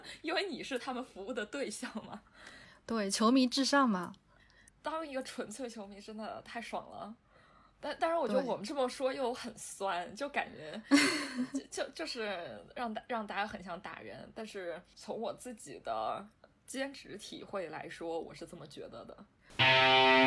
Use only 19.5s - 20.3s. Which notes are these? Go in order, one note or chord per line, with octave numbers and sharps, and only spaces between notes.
C3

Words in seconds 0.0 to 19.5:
因为你是他们服务的对象嘛。对，球迷至上嘛。当一个纯粹球迷真的太爽了。但但是，我觉得我们这么说又很酸，就感觉就就是让大让大家很想打人。但是从我自己的。兼职体会来说，我是这么觉得的。